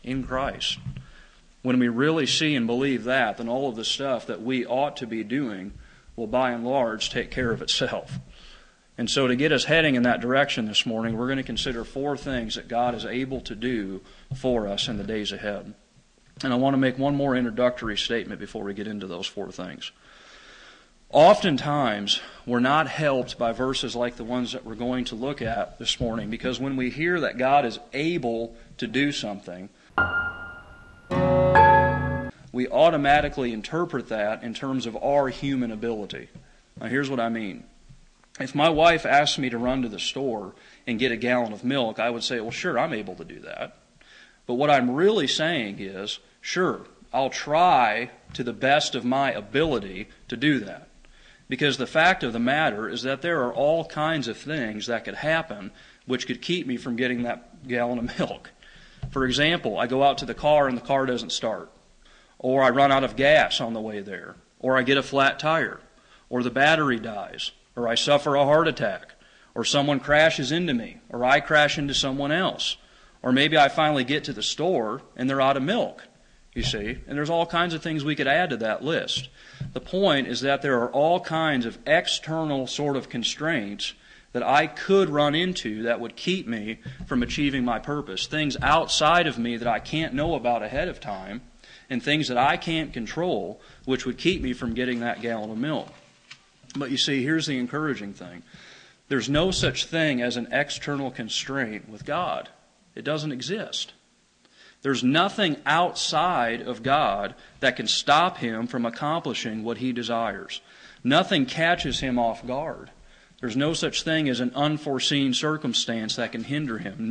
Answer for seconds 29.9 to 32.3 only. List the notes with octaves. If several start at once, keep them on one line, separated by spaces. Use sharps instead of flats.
F6
E2 C#3 F#3
A#4 G#5 A5 G#6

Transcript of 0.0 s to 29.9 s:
in Christ. When we really see and believe that, then all of the stuff that we ought to be doing will by and large take care of itself. And so, to get us heading in that direction this morning, we're going to consider four things that God is able to do for us in the days ahead. And I want to make one more introductory statement before we get into those four things. Oftentimes, we're not helped by verses like the ones that we're going to look at this morning because when we hear that God is able to do something,